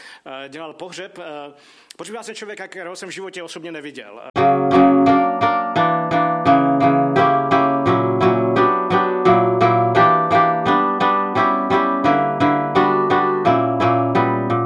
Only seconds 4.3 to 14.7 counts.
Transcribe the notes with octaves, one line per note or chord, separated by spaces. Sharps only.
C#3 F#3 A#3 C#4
C#3 F#3 A#3 C#4
A#3 D4 A#4
A#3 D4 A#4
E3 A#3 D4
E3 A#3 D4
C#3 E3 A#3
C#3 E3 A#3
A#3 C#4 E4 G4
A#3 C#4 E4 G4
A#2 F#3 C#4 E4
A#2 F#3 C#4 E4
F#3 B3 D4 G4
F#3 B3 D4 G4
A#2 F#3 A#3 E4
A#2 F#3 A#3 E4
E3 A#3 D4 G4
E3 A#3 D4 G4
G3 B3 D4
G3 B3 D4
G3 C#4 E4 G4
G3 C#4 E4 G4
D3 A#3 E4 B4
D3 A#3 E4 B4
G3 B3 D4 F#4
G3 B3 D4 F#4
A#2 A#3 C#4 E4
A#2 A#3 C#4 E4
A#2 G3 B3
A#2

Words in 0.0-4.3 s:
eh, dělal pohřeb. Eh, Pohřebíval jsem člověka, kterého jsem v životě osobně neviděl.